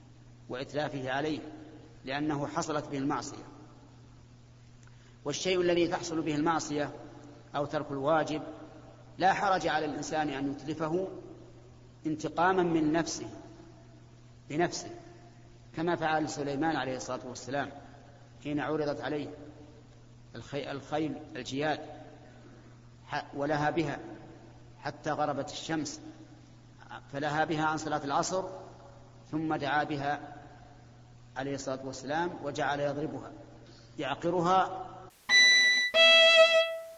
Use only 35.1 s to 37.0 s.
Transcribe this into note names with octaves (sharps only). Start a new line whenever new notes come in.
B6
E5